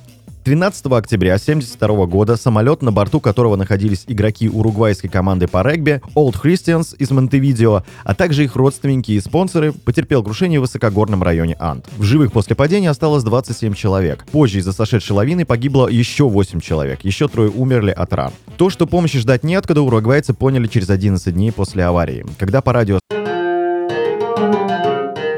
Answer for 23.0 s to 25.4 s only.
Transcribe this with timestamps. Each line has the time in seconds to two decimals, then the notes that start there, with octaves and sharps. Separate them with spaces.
23.11 G#3
23.26 F3
23.89 D#3
24.05 G#3
24.20 A#3
24.36 G#3
24.53 G3
24.68 F3
24.84 C#3
25.16 D#3